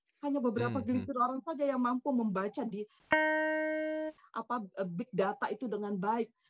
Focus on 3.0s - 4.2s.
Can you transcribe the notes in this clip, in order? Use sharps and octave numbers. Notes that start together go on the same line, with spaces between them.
D#4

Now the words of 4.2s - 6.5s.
apa eh, big data itu dengan baik.